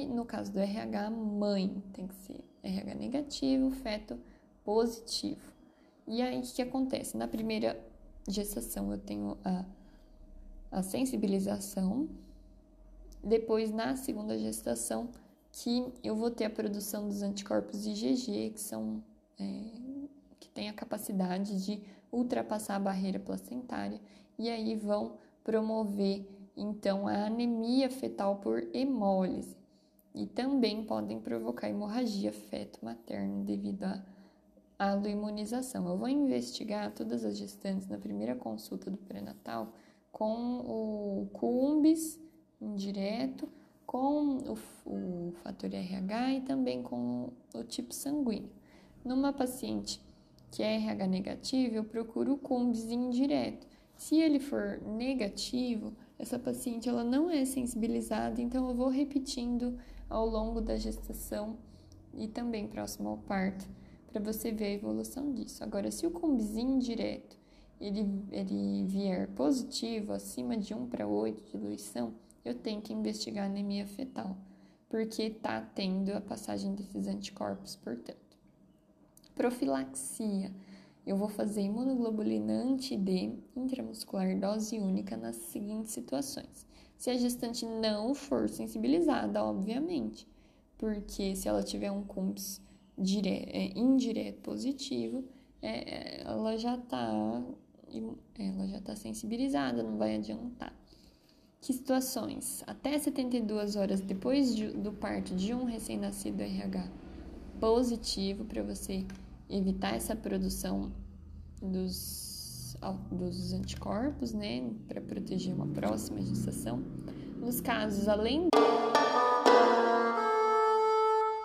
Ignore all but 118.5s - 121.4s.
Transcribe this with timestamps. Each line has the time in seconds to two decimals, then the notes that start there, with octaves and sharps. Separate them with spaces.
118.53 D3 A#3
118.95 D4
119.14 B3
119.46 A#3 F4 B4
120.16 A4